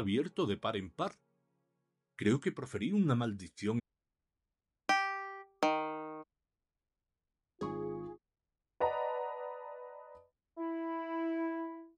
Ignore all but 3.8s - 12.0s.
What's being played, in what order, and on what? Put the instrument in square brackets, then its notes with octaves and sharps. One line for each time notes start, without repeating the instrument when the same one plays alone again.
[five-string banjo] G4
D#3
[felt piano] G#1 C#6 [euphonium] F4 [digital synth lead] G#4
[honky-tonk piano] B4 D5 D#5 F#5 A5 A#5
[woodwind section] E4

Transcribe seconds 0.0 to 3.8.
abierto de par en par. Creo que proferí una maldición